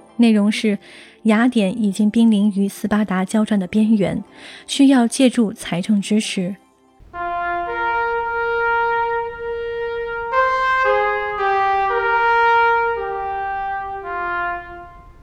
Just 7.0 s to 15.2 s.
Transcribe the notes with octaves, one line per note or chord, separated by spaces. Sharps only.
F4
A#4
A#4
A#4
C5
G#4
G4
A#4
G4
F4